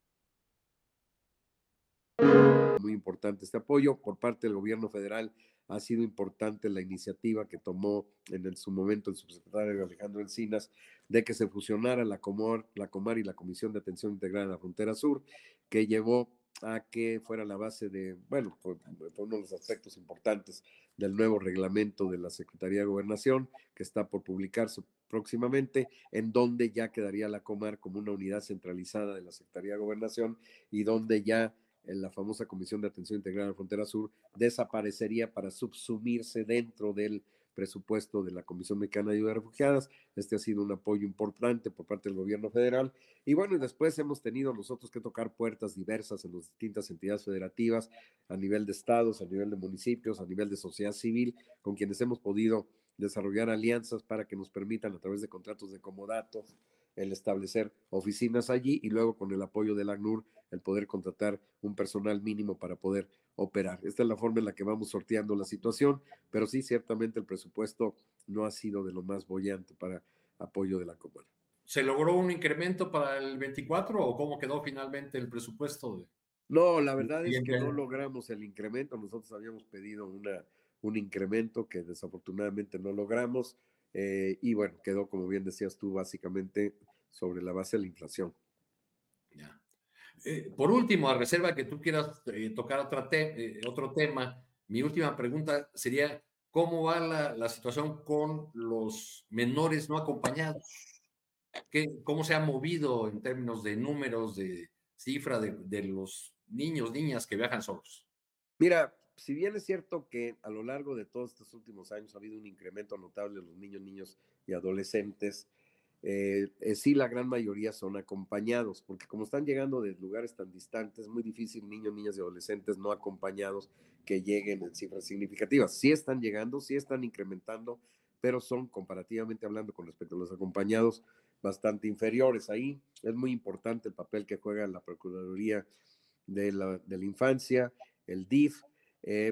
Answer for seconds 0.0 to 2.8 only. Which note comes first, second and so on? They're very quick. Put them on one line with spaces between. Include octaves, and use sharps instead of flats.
A#3 C#3 B3 G#3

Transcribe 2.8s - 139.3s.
muy importante. Este apoyo por parte del gobierno federal ha sido importante la iniciativa que tomó en su momento el subsecretario Alejandro Encinas de que se fusionara la Comar, la Comar y la Comisión de Atención Integral en la Frontera Sur, que llevó a que fuera la base de, bueno, fue, uno de los aspectos importantes del nuevo reglamento de la Secretaría de Gobernación, que está por publicarse próximamente, en donde ya quedaría la Comar como una unidad centralizada de la Secretaría de Gobernación y donde ya en la famosa Comisión de Atención Integral a la Frontera Sur desaparecería para subsumirse dentro del presupuesto de la Comisión Mexicana de Ayuda a Refugiadas. Este ha sido un apoyo importante por parte del gobierno federal. Y bueno, y después hemos tenido nosotros que tocar puertas diversas en las distintas entidades federativas, a nivel de estados, a nivel de municipios, a nivel de sociedad civil, con quienes hemos podido desarrollar alianzas para que nos permitan a través de contratos de comodatos el establecer oficinas allí y luego con el apoyo del ACNUR el poder contratar un personal mínimo para poder operar. Esta es la forma en la que vamos sorteando la situación, pero sí, ciertamente el presupuesto no ha sido de lo más bollante para apoyo de la Comar. ¿Se logró un incremento para el 24 o cómo quedó finalmente el presupuesto? No, la verdad es que no logramos el incremento. Nosotros habíamos pedido una, un incremento que desafortunadamente no logramos. Eh, y bueno, quedó, como bien decías tú, básicamente sobre la base de la inflación. Ya. Eh, por último, a reserva que tú quieras eh, tocar otro tema, mi última pregunta sería, ¿cómo va la, situación con los menores no acompañados? ¿Qué, ¿Cómo se ha movido en términos de números, de cifra de, de los niños, niñas que viajan solos? Mira, si bien es cierto que a lo largo de todos estos últimos años ha habido un incremento notable de los niños, niños y adolescentes, eh, eh, sí la gran mayoría son acompañados, porque como están llegando de lugares tan distantes, es muy difícil niños, niñas y adolescentes no acompañados que lleguen en cifras significativas. Sí están llegando, sí están incrementando, pero son comparativamente hablando con respecto a los acompañados bastante inferiores. Ahí es muy importante el papel que juega la Procuraduría de la, de la Infancia, el DIF, eh,